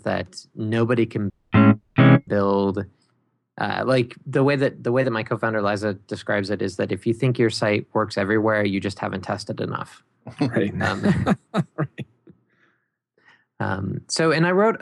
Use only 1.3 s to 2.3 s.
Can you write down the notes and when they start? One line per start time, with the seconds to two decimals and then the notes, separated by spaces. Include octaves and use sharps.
1.54 A2 G#3 C#4
1.98 C3 E3 G#3 C#4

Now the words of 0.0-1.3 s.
that nobody can